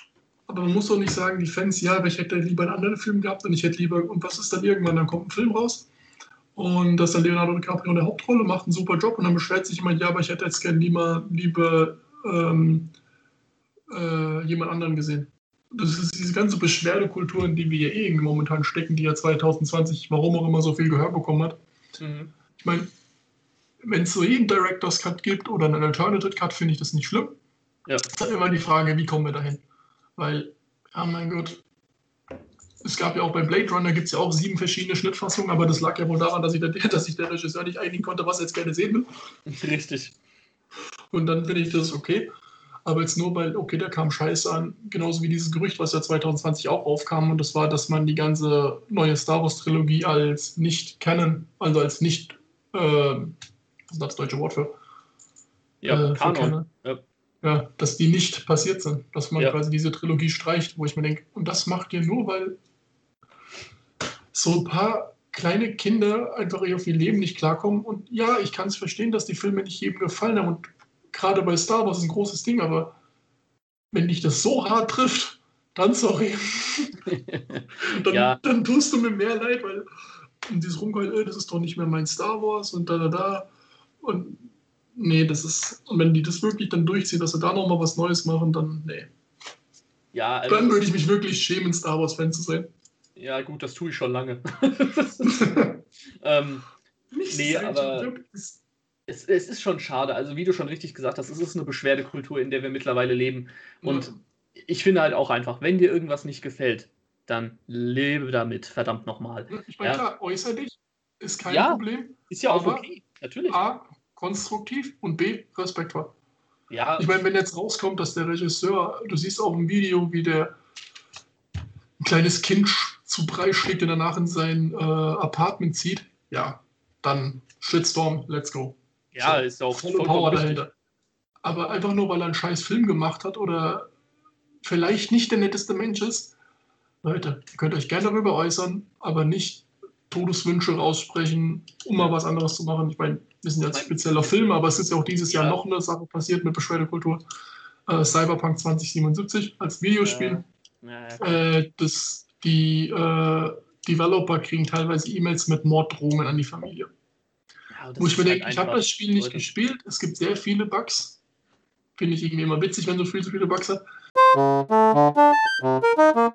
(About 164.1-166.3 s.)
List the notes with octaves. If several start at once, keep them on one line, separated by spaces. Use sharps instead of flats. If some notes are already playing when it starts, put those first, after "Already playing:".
C5
C#3
A3
D3
D4
A5
G6
C3
A#4
D#4
A#3